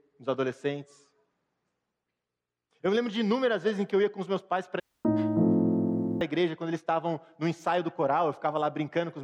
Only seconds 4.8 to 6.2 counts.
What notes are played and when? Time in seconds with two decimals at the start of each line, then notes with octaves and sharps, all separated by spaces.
5.05 A2 D#4
5.36 F3 A3 C4 D#4